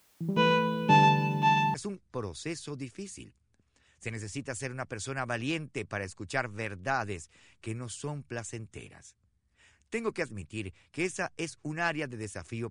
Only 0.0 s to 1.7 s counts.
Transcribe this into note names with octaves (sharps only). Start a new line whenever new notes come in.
E3
G3
E3 A3 B4
D3 G3 A5
A5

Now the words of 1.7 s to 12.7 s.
es un proceso difícil. Se necesita ser una persona valiente para escuchar verdades que no son placenteras. Tengo que admitir que esa es un área de desafío